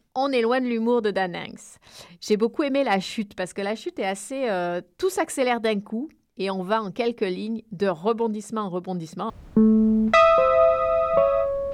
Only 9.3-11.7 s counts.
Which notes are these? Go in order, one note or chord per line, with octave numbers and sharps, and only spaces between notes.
A3
E5 D#6
C5
C#5